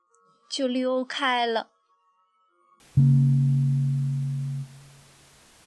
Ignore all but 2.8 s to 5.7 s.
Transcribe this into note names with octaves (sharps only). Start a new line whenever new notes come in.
C#3 A#3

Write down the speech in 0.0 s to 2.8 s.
就溜开了。